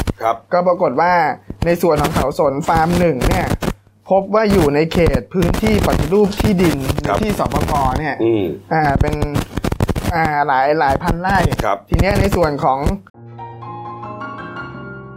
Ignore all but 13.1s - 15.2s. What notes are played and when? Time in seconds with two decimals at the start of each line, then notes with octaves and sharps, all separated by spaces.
13.14 A#2
13.32 A#3
13.38 G5 A#5
13.49 A#2
13.62 G#5 C6
13.67 F3
13.85 A#2 G#5 C6
14.02 G#3 C6 E6
14.20 C4 C#6 F6
14.38 F3 E6 G6
14.56 C2 C#6 F6
14.74 G3